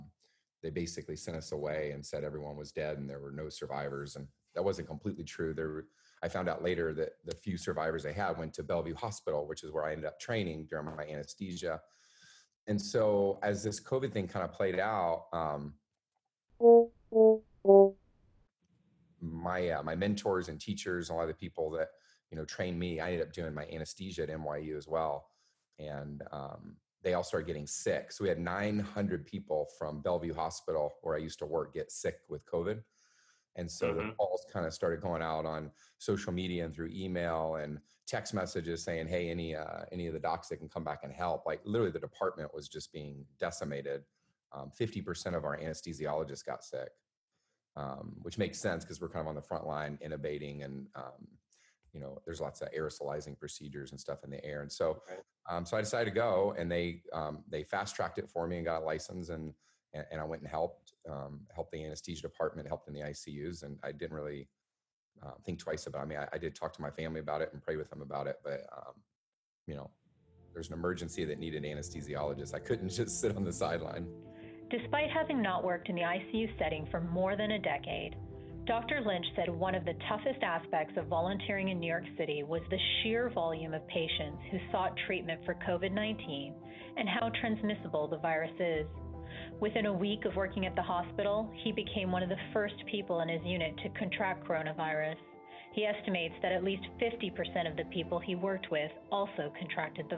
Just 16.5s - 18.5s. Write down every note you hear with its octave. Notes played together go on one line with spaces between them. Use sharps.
A#3
A3
G3